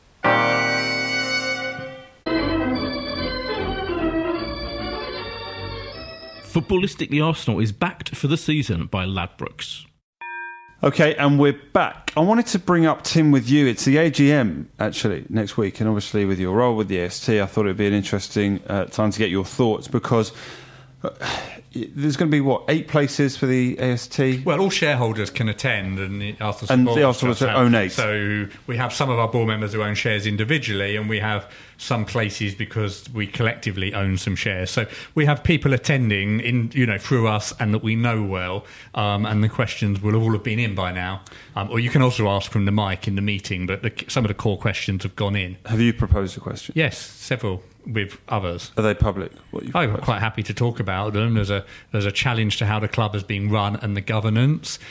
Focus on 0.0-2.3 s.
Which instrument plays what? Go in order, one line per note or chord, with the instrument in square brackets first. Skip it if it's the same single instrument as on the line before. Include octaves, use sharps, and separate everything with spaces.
[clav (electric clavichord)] A#2 D#3 G3 [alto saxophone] C4 [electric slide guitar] G4 [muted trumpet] F#5